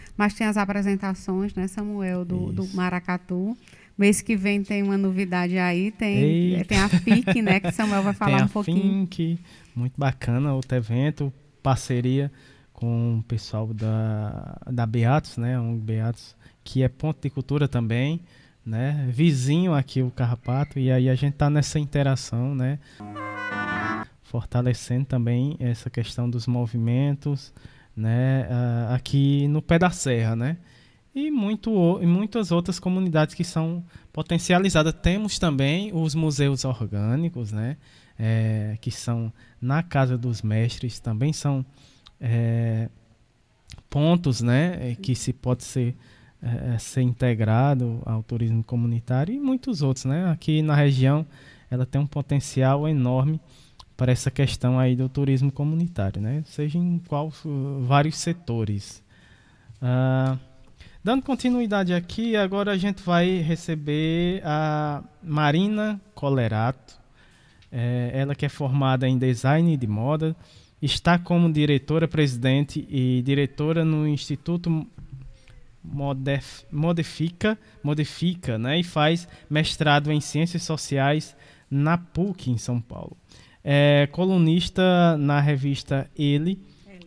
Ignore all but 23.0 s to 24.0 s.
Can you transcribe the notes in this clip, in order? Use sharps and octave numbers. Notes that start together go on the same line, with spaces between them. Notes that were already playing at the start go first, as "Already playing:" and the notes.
Already playing: G#2
D5
C5
B4
G#2 D4
F2
D4
G#2
F4
A2 E4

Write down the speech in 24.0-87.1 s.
Fortalecendo também essa questão dos movimentos, né? ah, aqui no pé da serra, né? E, muito, e muitas outras comunidades que são potencializadas. Temos também os museus orgânicos, né? É, que são na Casa dos Mestres, também são é, pontos né? é, que se pode ser, é, é, ser integrado ao turismo comunitário e muitos outros. Né? Aqui na região ela tem um potencial enorme para essa questão aí do turismo comunitário, né? seja em qual, vários setores. Ah, Dando continuidade aqui, agora a gente vai receber a Marina Colerato. É, ela que é formada em design de moda, está como diretora-presidente e diretora no Instituto Modef- Modifica, Modifica né, e faz mestrado em Ciências Sociais na PUC, em São Paulo. É colunista na revista Ele,